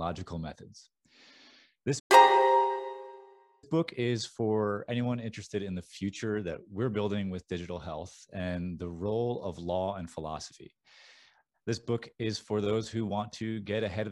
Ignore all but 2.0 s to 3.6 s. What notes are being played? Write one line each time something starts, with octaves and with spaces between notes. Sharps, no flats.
G4 G#4 C5 A#5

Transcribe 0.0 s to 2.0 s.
Logical Methods. This